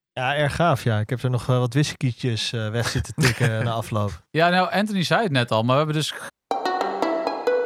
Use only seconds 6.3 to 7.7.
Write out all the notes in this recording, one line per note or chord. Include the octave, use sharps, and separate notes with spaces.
G5
F#4
G3
E4
G#5
B4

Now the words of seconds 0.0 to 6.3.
Ja, erg gaaf. Ja, ik heb er nog wel wat whiskytjes eh, weg zitten tikken na afloop. ja, nou, Anthony zei het net al, maar we hebben dus